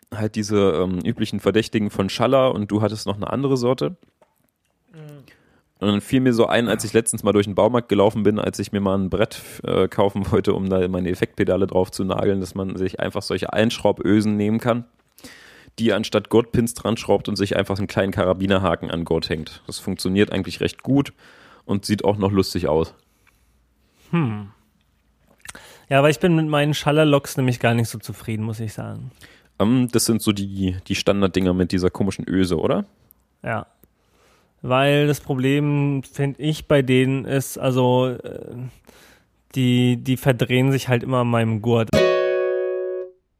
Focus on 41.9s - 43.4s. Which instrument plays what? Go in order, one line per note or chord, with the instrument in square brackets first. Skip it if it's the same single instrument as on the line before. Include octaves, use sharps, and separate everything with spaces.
[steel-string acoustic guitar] F#4 B4 C#5 D#5